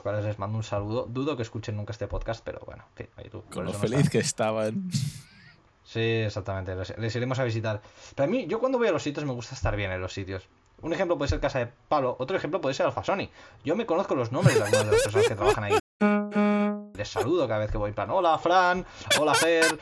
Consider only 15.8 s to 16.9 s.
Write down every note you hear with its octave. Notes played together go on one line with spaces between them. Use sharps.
G#3
G#3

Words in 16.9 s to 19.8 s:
Les saludo cada vez que voy en plan, hola Fran, hola Fer,